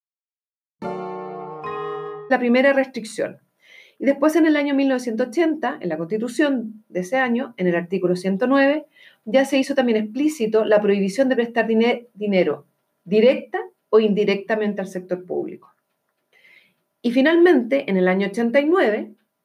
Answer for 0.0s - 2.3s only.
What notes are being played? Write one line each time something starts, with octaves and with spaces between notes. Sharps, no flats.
D#3 F#3 A4 D5 F5
G#4 C6 A#6 D#7